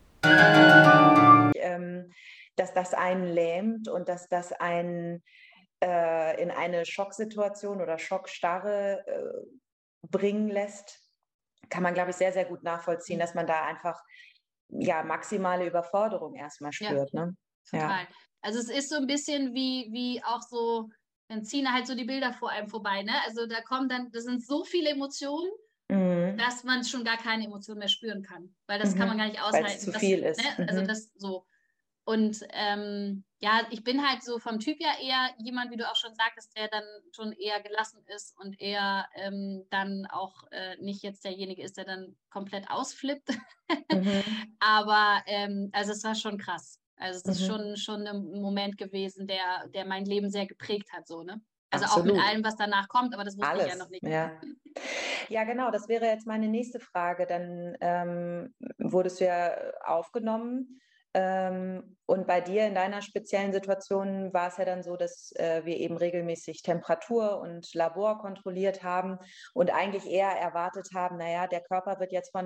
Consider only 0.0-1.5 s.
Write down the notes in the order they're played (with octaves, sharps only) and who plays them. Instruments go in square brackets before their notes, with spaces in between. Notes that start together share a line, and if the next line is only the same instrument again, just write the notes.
[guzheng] D#3 F#3 [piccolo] F#6
[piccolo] G#6
[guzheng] F3 G#3 [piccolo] F#6
[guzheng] D#3 F#3
D#3
[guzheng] D3 [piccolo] D6
[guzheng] A#2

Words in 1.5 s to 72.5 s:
ähm, dass das einen lähmt und dass das einen äh, in eine Schocksituation oder Schockstarre äh, bringen lässt, kann man, glaube ich, sehr, sehr gut nachvollziehen, mhm. dass man da einfach ja maximale Überforderung erstmal spürt. Ja, ne? Total. Ja. Also es ist so ein bisschen wie, wie auch so, dann ziehen halt so die Bilder vor einem vorbei. Ne? Also da kommen dann, das sind so viele Emotionen, mhm. dass man schon gar keine Emotionen mehr spüren kann. Weil das mhm. kann man gar nicht aushalten. Weil es zu viel das, ist. Ne? Also mhm. das so. Und ähm, ja, ich bin halt so vom Typ ja eher jemand, wie du auch schon sagtest, der dann schon eher gelassen ist und eher ähm, dann auch äh, nicht jetzt derjenige ist, der dann komplett ausflippt. Mhm. Aber ähm, also es war schon krass. Also es mhm. ist schon, schon ein Moment gewesen, der, der mein Leben sehr geprägt hat, so, ne? Also Absolut. auch mit allem, was danach kommt, aber das wusste Alles. ich ja noch nicht. Ja. ja, genau, das wäre jetzt meine nächste Frage. Dann ähm, wurdest du ja aufgenommen und bei dir in deiner speziellen Situation war es ja dann so, dass äh, wir eben regelmäßig Temperatur und Labor kontrolliert haben und eigentlich eher erwartet haben, naja, der Körper wird jetzt von